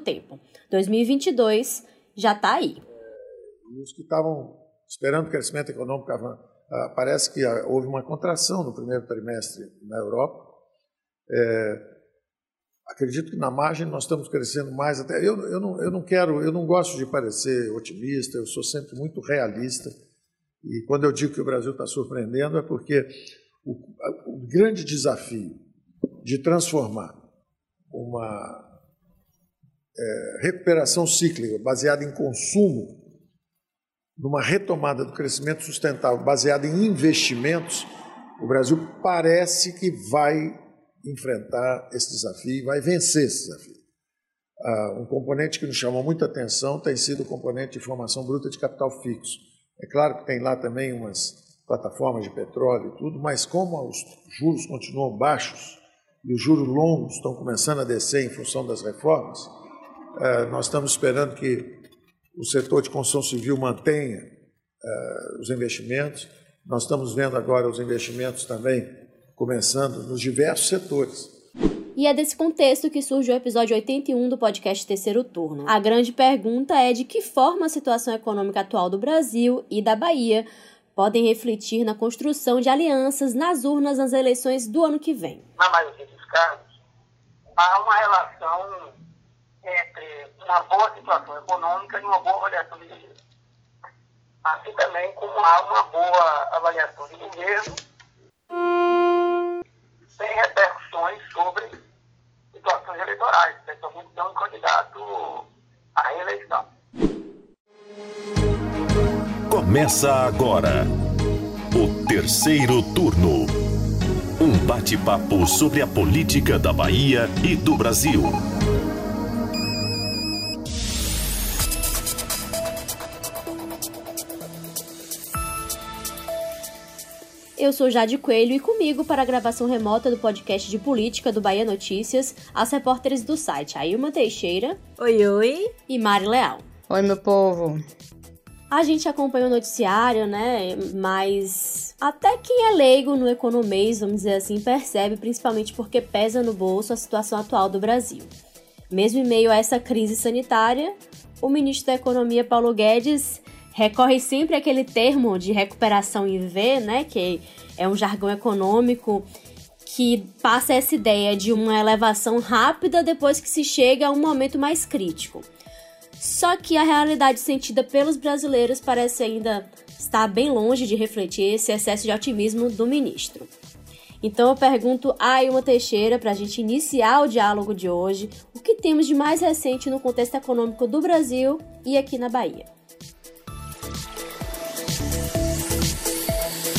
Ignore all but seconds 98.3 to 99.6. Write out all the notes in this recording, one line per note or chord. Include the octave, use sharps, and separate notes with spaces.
F4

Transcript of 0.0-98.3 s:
tempo. 2022 já está aí. Os que estavam esperando crescimento econômico, ah, parece que houve uma contração no primeiro trimestre na Europa. É, acredito que na margem nós estamos crescendo mais. Até eu, eu, não, eu não quero, eu não gosto de parecer otimista. Eu sou sempre muito realista. E quando eu digo que o Brasil está surpreendendo é porque o, o grande desafio de transformar uma é, recuperação cíclica baseada em consumo numa retomada do crescimento sustentável baseada em investimentos, o Brasil parece que vai enfrentar esse desafio e vai vencer esse desafio. Uh, um componente que nos chamou muita atenção tem sido o componente de formação bruta de capital fixo. É claro que tem lá também umas plataformas de petróleo e tudo, mas como os juros continuam baixos e os juros longos estão começando a descer em função das reformas, uh, nós estamos esperando que o setor de construção civil mantenha uh, os investimentos. Nós estamos vendo agora os investimentos também começando nos diversos setores. E é desse contexto que surge o episódio 81 do podcast Terceiro Turno. A grande pergunta é de que forma a situação econômica atual do Brasil e da Bahia podem refletir na construção de alianças nas urnas nas eleições do ano que vem. Na maioria dos casos, há uma relação entre uma boa situação econômica e uma boa avaliação de governo. Assim também como há uma boa avaliação de governo